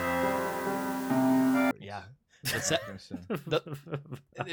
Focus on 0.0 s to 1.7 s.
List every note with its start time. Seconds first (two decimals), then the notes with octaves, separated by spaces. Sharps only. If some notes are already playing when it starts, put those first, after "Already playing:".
Already playing: F2 C5 E5
0.23 G3
0.66 G3
1.10 C3
1.54 D5 F5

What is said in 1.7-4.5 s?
Ja, dat zei, Dus, Dat-